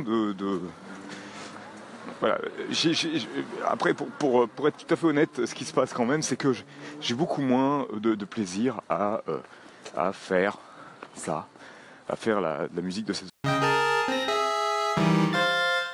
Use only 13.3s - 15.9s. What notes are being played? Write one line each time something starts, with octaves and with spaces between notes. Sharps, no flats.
C#3 D#5 G5
G#4 A#4 A5
C4 A#6
G#4 E5
D#3 E3 G3
C5 F5 A6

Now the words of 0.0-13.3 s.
de, voilà. après, pour, être tout à fait honnête, ce qui se passe quand même, c'est que j'ai beaucoup moins de, plaisir à, euh, à faire ça, à faire la, musique de cette